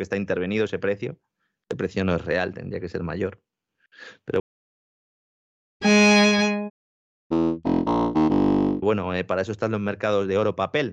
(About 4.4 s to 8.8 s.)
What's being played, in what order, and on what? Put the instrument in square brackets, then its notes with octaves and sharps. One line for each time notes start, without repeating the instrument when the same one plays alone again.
[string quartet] G#3 G#5
[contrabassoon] E2
F1
A#1
D#2
G1